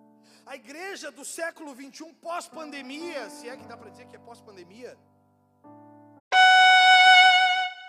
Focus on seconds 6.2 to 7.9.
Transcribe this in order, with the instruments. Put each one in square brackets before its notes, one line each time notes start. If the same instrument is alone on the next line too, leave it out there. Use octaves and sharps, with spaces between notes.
[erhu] F#5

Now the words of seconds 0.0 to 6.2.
a igreja do século 21 pós-pandemia, se é que dá para dizer que é pós-pandemia,